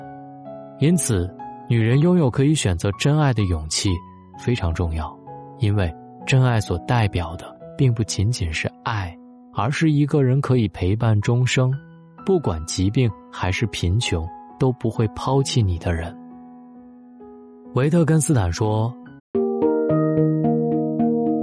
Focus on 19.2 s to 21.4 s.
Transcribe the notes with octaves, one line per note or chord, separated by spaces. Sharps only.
A#3 G4
D#4 A#4
D#3 D#5
D#3
A#3
D#4
A#3
D#4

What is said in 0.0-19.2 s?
因此，女人拥有可以选择真爱的勇气非常重要，因为真爱所代表的并不仅仅是爱，而是一个人可以陪伴终生，不管疾病还是贫穷。都不会抛弃你的人。维特根斯坦说